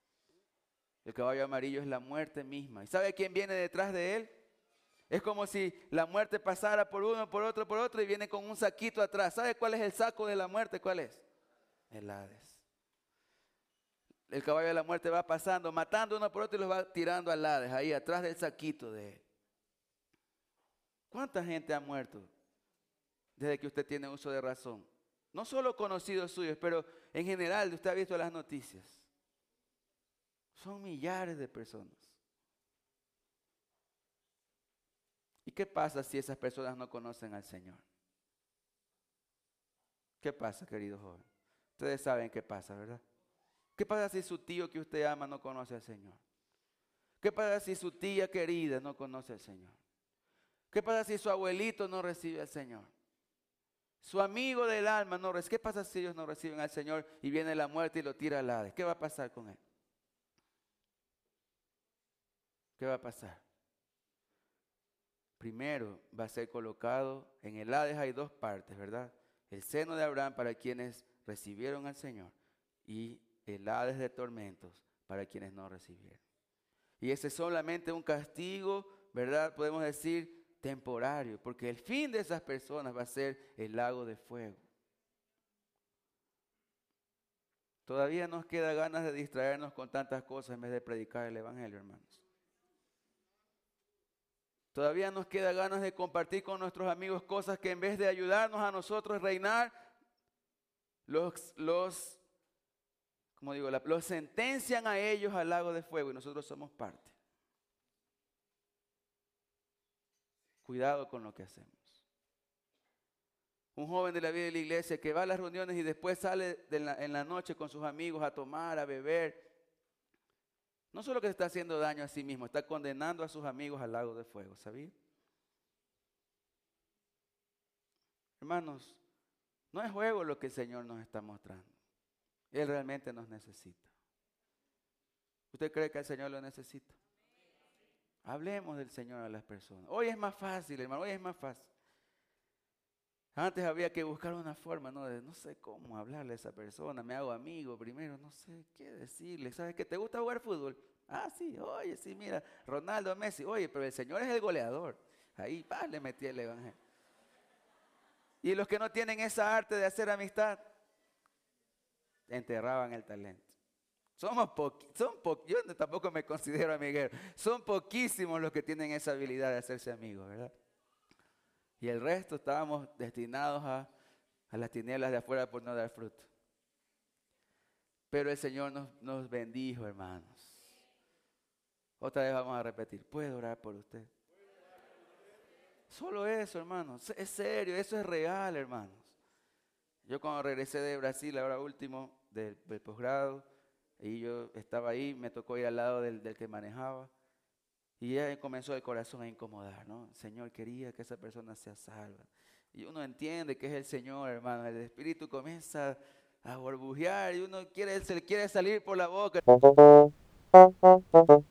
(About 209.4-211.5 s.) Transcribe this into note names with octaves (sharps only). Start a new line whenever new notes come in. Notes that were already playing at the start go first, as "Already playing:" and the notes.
B2
C#3
D3
F#3
F#3
E3
D3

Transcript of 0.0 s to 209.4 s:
El caballo amarillo es la muerte misma. ¿Y sabe quién viene detrás de él? Es como si la muerte pasara por uno, por otro, por otro y viene con un saquito atrás. ¿Sabe cuál es el saco de la muerte? ¿Cuál es? El Hades. El caballo de la muerte va pasando, matando uno por otro y los va tirando al Hades, ahí atrás del saquito de él. ¿Cuánta gente ha muerto desde que usted tiene uso de razón? No solo conocidos suyos, pero en general usted ha visto las noticias. Son millares de personas. ¿Y qué pasa si esas personas no conocen al Señor? ¿Qué pasa, querido joven? Ustedes saben qué pasa, ¿verdad? ¿Qué pasa si su tío que usted ama no conoce al Señor? ¿Qué pasa si su tía querida no conoce al Señor? ¿Qué pasa si su abuelito no recibe al Señor? Su amigo del alma no recibe. ¿Qué pasa si ellos no reciben al Señor y viene la muerte y lo tira al Hades? ¿Qué va a pasar con él? ¿qué va a pasar? Primero va a ser colocado en el Hades hay dos partes, ¿verdad? El seno de Abraham para quienes recibieron al Señor y helades de tormentos para quienes no recibieron. Y ese es solamente un castigo, ¿verdad? Podemos decir temporario, porque el fin de esas personas va a ser el lago de fuego. Todavía nos queda ganas de distraernos con tantas cosas en vez de predicar el Evangelio, hermanos. Todavía nos queda ganas de compartir con nuestros amigos cosas que en vez de ayudarnos a nosotros reinar, los, los, como digo, los sentencian a ellos al lago de fuego y nosotros somos parte. Cuidado con lo que hacemos un joven de la vida de la iglesia que va a las reuniones y después sale en la noche con sus amigos a tomar, a beber. No solo que está haciendo daño a sí mismo, está condenando a sus amigos al lago de fuego, ¿sabía? Hermanos, no es juego lo que el Señor nos está mostrando. Él realmente nos necesita. ¿Usted cree que el Señor lo necesita? Hablemos del Señor a las personas. Hoy es más fácil, hermano, hoy es más fácil. Antes había que buscar una forma, ¿no? De no sé cómo hablarle a esa persona, me hago amigo primero, no sé qué decirle. ¿Sabes que te gusta jugar fútbol? Ah, sí, oye, sí, mira, Ronaldo Messi, oye, pero el Señor es el goleador. Ahí, le metí el evangelio. Y los que no tienen esa arte de hacer amistad, enterraban el talento. Somos son yo tampoco me considero amiguero. Son poquísimos los que tienen esa habilidad de hacerse amigos, ¿verdad? Y el resto estábamos destinados a, las tinieblas de afuera por no dar fruto. Pero el Señor nos, nos bendijo, hermanos. Otra vez vamos a repetir, ¿puedo orar por usted? Solo eso, hermanos. Es serio, eso es real, hermanos. Yo cuando regresé de Brasil, ahora último, del, posgrado, y yo estaba ahí, me tocó ir al lado del, del que manejaba. Y ya comenzó el corazón a incomodar, ¿no? El Señor quería que esa persona sea salva. Y uno entiende que es el Señor, hermano. El Espíritu comienza a burbujear y uno quiere, se le quiere salir por la boca.